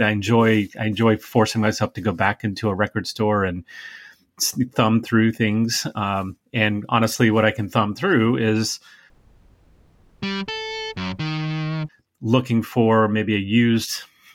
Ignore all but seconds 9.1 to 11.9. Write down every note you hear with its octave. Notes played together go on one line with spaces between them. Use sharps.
G3
A4
F#2
D#3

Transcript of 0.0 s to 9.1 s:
I enjoy I enjoy forcing myself to go back into a record store and thumb through things. Um, and honestly, what I can thumb through is